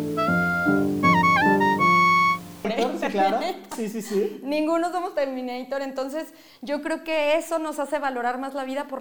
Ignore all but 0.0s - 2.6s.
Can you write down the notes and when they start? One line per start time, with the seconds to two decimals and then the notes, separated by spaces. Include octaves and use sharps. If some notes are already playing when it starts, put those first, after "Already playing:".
Already playing: E3 A3 D4 A4
0.18 E5
0.28 F2 F5
0.66 D3 G3
1.03 F2 C#6
1.14 A#5
1.23 C#6
1.37 G5
1.41 D3 G3 A5
1.60 A#5
1.79 F3 C#6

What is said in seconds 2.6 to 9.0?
Terminator, sí, claro. Sí, sí, sí. Ninguno somos Terminator, entonces yo creo que eso nos hace valorar más la vida por